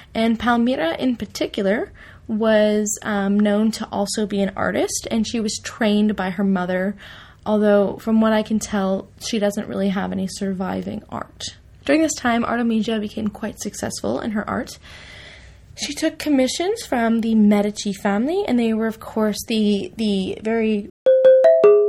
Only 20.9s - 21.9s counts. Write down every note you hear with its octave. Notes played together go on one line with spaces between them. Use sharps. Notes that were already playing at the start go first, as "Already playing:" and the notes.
C5
C5
E5
G#4